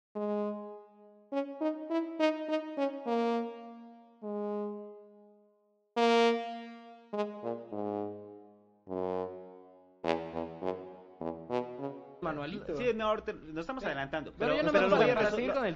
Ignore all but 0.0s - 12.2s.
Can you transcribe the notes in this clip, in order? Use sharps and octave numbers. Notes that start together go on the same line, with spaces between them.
G#3
C#4
D#4
E4
D#4
D#4
C#4
A#3
G#3
A#3
G#3
A#2
G#2
F#2
E2
E2
F#2
E2
B2
C#3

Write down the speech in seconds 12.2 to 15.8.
manualito. Sí, no, ahorita nos estamos Pero- adelantando. pero yo no me lo para- voy a seguir con el